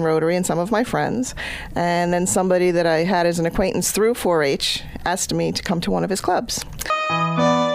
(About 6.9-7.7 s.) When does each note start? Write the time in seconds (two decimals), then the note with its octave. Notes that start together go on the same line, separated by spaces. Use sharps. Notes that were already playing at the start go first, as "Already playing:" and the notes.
Already playing: D#5
7.10 E3
7.37 B3 D5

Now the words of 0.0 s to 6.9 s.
Rotary, and some of my friends, and then somebody that I had as an acquaintance through 4-H asked me to come to one of his clubs.